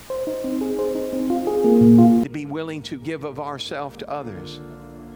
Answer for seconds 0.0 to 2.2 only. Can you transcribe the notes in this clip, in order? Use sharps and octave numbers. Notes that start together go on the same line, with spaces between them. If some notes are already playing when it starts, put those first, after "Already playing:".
C5
D#4
C4
G#4
C5
D#4
C4
F4
G#4
A#3
A#2
F4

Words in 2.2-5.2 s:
to be willing to give of ourselves to others.